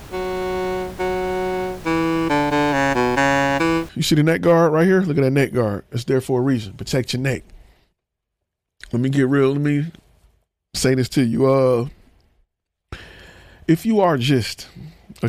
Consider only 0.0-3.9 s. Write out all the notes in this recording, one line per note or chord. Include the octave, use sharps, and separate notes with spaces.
F#3
F#3
E3
D3
D3
C#3
B2
C#3
E3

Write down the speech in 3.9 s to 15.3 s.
You see the neck guard right here? Look at that neck guard. It's there for a reason. Protect your neck. Let me get real. Let me say this to you. Uh if you are just a